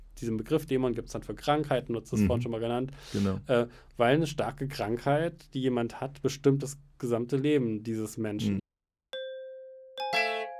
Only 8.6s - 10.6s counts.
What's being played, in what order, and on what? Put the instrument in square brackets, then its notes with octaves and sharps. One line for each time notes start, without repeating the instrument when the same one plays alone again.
[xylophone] C5
C5 G#5
[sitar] A3 E5 [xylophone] F5 G#6 D7